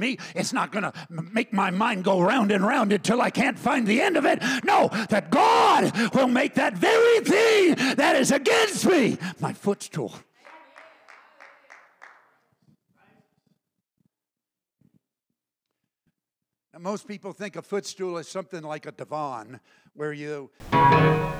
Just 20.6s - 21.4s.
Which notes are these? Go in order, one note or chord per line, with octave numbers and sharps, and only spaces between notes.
C#3 E3
D#3 F#3